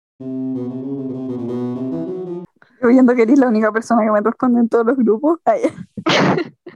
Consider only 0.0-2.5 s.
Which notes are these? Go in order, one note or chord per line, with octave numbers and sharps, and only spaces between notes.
C3
B2
C3
C#3
C3
B2
C3
B2
A#2
B2
C3
E3
F#3
F3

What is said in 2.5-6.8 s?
viendo que eres la única persona que me responde en todos los grupos.